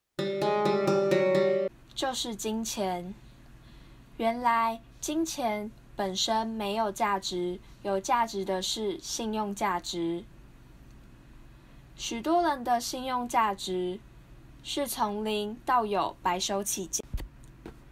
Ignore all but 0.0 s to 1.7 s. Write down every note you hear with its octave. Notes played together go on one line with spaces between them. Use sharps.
G3
G#3
G3
G3
F#3
G3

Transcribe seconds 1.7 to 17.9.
就是金钱。原来，金钱。本身没有价值，有价值的是信用价值。许多人的信用价值是从零到有白手起家，